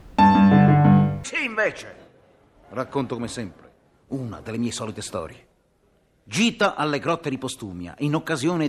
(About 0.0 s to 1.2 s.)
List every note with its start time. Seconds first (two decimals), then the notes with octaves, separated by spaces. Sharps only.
0.18 G2 A5
0.35 G2
0.51 D3
0.68 D3
0.85 G2